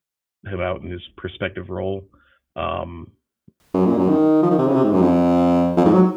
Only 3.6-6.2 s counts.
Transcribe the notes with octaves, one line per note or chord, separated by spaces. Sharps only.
F#2
A#2
F#2
D#3
F3
D#3
C3
C#3
C3
G#2
F#2
F2
F2
G#2
F#3